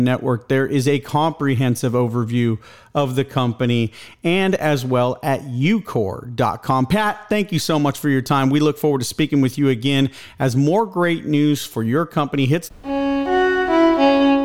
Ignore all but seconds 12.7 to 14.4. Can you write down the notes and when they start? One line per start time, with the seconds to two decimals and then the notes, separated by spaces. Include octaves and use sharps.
12.86 C#4
13.29 F#4
13.71 E4
13.99 C#4